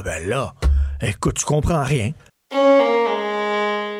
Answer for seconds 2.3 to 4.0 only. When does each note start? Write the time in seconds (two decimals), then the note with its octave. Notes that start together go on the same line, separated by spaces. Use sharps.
2.52 C#4
2.79 A#3
3.08 G#3